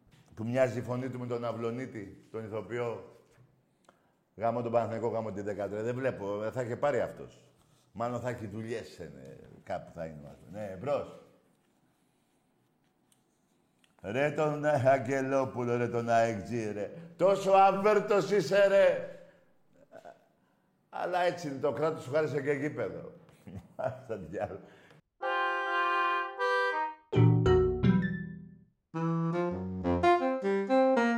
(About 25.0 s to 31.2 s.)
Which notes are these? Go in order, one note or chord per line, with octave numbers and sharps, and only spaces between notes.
F4 G4 C5 G5 G#5
F4
G4 B4
D#4
A#2 E3 D4 F#4 G4 A4
A1 E2 A#3 F#4 E6
B2 E3 F#3 G3
A6
E3
F3
F#2
F2
F4
C4
G3
C4
A#3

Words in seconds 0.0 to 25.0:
που μοιάζει η φωνή του με τον Αυλονίτη, τον ηθοποιό. Γάμο τον Παναθηναϊκό, γάμο την 13. Δεν βλέπω, ε, θα είχε πάρει αυτός. Μάλλον θα έχει δουλειές ε, κάπου θα είναι. μάλλον. Ναι, μπρος. Ρε τον Αγγελόπουλο, ρε τον Αεκτζή, ρε. Τόσο αβέρτος είσαι, ρε. Αλλά έτσι είναι, το κράτος σου χάρισε και γήπεδο. Στα διάλογο.